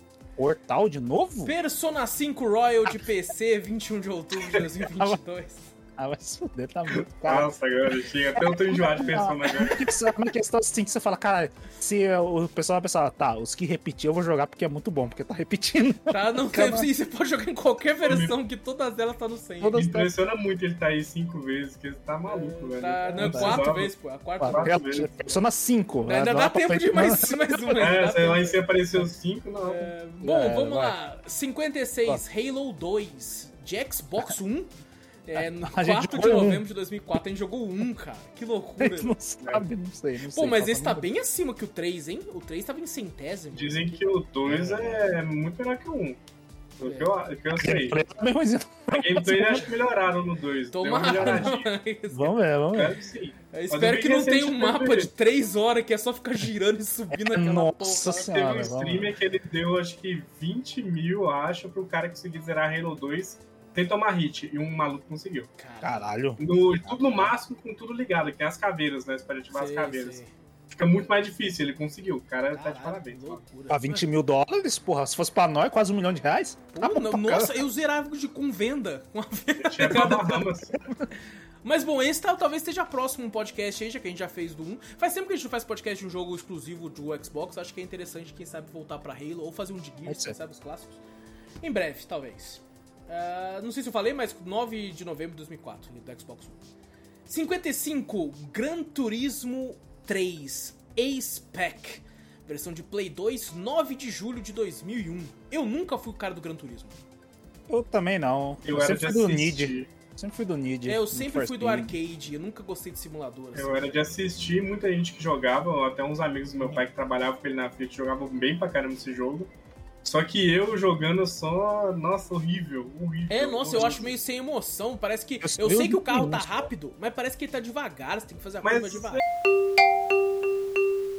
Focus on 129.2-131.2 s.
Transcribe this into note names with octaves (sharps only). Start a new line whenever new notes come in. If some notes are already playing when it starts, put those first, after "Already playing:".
Already playing: F5
G4
F5 G5
G4
G4
G4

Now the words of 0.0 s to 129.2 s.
Portal de novo? Persona 5 Royal de PC, 21 de outubro de 2022. Ah, vai se fuder, tá muito caro. Nossa, agora chega. Até eu tô enjoado de pensando agora. É uma questão assim que você fala, cara, se o pessoal vai pensar, tá, os que repetir eu vou jogar porque é muito bom, porque tá repetindo. Tá? Não tem, sim, você pode jogar em qualquer versão que todas elas tá no 100. Todas- Me impressiona muito ele tá aí cinco vezes, que ele tá maluco, velho. Tá, não, Ele tá quatro vezes, pô. A quarta Quatro, Quatro vezes. Persona 5. Ainda né? dá tempo de mais, mais uma. ainda É, sei lá, e se apareceu cinco, não. É, bom, É, vamos vai. lá. 56, Halo 2 de Xbox One. É, no A gente 4 de jogou um. novembro de 2004. A gente jogou um, cara. Que A loucura. gente não sabe, não sei, não sei. Pô, mas falta esse tá muito. bem acima que o 3, hein? O 3 tava em centésimo. Dizem que o 2 é muito melhor que o 1. Um. O que eu, o que eu sei. Gameplay tá. A gameplay acho que melhoraram no 2. Deu uma Tomara. melhoradinha. Vamos ver, vamos ver. Espero que sim. Eu espero Mas que não tenha um mapa de 3 horas que é só ficar girando e subindo aquela Nossa porra. senhora. Teve um streamer que ele deu acho que 20 mil, acho, pro cara conseguir zerar Halo 2 sem tomar hit. E um maluco conseguiu. Cara, Caralho. No, tudo no máximo, com tudo ligado, que tem as caveiras, né? Você pode ativar as caveiras. sei. Fica muito mais difícil, ele conseguiu. O cara tá de Caralho, parabéns. Pra 20 mil dólares, porra. Se fosse pra nós, quase um milhão de reais. Tá Pô, nossa, eu zerava de, com venda. Com a venda. Tinha pra Bahamas. Mas bom, esse tá- talvez esteja próximo um podcast aí, já que a gente já fez do 1. Faz tempo que a gente não faz podcast de um jogo exclusivo do Xbox. Acho que é interessante, quem sabe, voltar pra Halo ou fazer um de Gears, quem sabe, os clássicos. Em breve, talvez. Ah, não sei se eu falei, mas 9 de novembro de 2004, do Xbox One. 55, Gran Turismo 3 A-Spec. Versão de Play 2, 9 de julho de 2001. Eu nunca fui o cara do Gran Turismo. Eu também não. Eu, Eu, era de sempre fui do Need. assistir. Sempre fui do Need. É, eu sempre fui do Need. arcade, eu nunca gostei de simulador. assim. Eu era de assistir muita gente que jogava, até uns amigos do meu pai que trabalhavam com ele na Fiat jogavam bem pra caramba esse jogo. Só que eu jogando só. Nossa, horrível, horrível. É, nossa, eu acho meio sem emoção. Parece que. Eu Eu sei o que o carro tá rápido, mas parece que ele tá devagar. Você tem que fazer a curva Mas devagar.